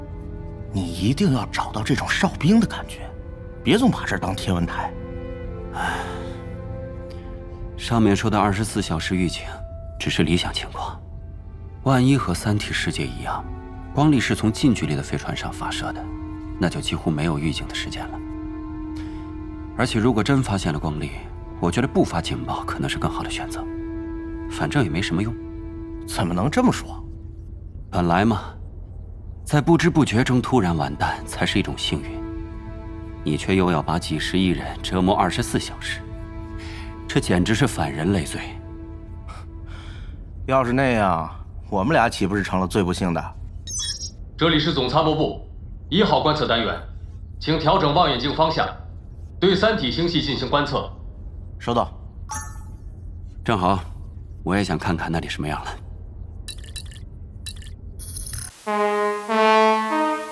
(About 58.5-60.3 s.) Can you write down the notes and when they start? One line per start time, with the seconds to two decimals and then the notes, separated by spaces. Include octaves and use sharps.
58.67 G#3
59.29 A3
59.91 D#4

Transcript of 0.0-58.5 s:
你一定要找到这种哨兵的感觉，别总把这当天文台。唉，上面说的二十四小时预警，只是理想情况。万一和三体世界一样，光力是从近距离的飞船上发射的，那就几乎没有预警的时间了。而且如果真发现了光力，我觉得不发警报可能是更好的选择。反正也没什么用。怎么能这么说？本来嘛。在不知不觉中突然完蛋，才是一种幸运。你却又要把几十亿人折磨二十四小时，这简直是反人类罪。要是那样，我们俩岂不是成了最不幸的？这里是总参谋部一号观测单元，请调整望远镜方向，对三体星系进行观测。收到。正好，我也想看看那里什么样了。